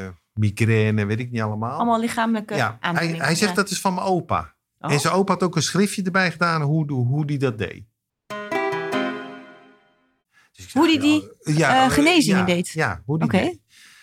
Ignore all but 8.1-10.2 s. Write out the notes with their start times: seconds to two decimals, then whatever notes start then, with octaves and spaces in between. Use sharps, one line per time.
8.30 G#3
8.51 E4 G4
8.72 E3
8.92 G#3 C4 F4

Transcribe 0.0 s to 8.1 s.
migraine, weet ik niet allemaal. Allemaal lichamelijke ja, hij, zegt dat is van mijn opa. Oh. En zijn opa had ook een schriftje erbij gedaan hoe, hoe die dat deed.